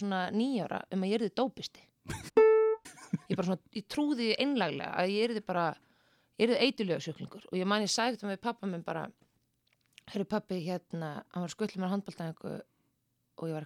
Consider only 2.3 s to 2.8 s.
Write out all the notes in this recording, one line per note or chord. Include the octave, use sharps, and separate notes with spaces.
A4